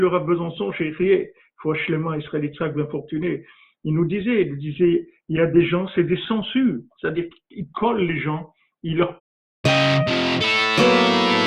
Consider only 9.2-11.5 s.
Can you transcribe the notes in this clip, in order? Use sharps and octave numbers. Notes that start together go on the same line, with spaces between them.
C#3 D#5 G5
C3 F3
E4 A4
F#3 A#3 B3